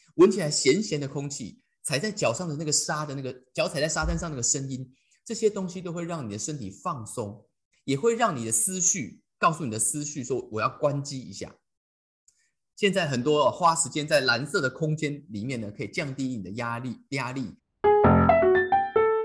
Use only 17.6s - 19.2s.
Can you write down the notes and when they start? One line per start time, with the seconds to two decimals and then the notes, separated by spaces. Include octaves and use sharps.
17.84 G#4
18.04 F1
18.29 E5
18.42 F#4
18.55 A6
18.72 G5
18.96 A4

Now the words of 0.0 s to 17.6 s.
闻起来咸咸的空气，踩在脚上的那个沙的那个脚踩在沙滩上那个声音，这些东西都会让你的身体放松，也会让你的思绪告诉你的思绪说，我要关机一下。现在很多花时间在蓝色的空间里面呢，可以降低你的压力、压力、